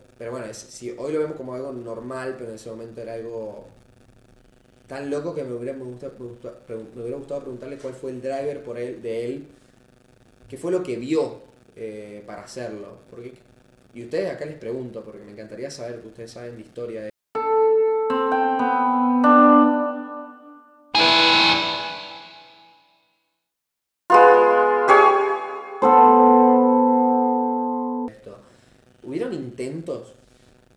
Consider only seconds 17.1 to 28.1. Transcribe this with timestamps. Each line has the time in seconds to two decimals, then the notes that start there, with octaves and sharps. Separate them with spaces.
17.35 A4
18.10 C4
18.31 G5
18.59 B3
19.24 D4
20.95 D4 E4 G#4 B4
24.10 G#3 B3 F4
24.88 G4 G#4 C#5 G#5
25.82 B3 A4 C5